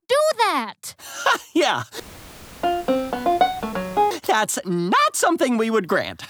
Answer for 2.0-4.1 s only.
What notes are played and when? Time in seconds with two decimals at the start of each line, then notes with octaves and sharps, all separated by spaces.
2.63 F4
2.88 C4
3.13 B3
3.26 F4
3.41 F#5
3.63 A3
3.75 F#3
3.97 G#4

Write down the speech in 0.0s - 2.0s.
do that. Yeah,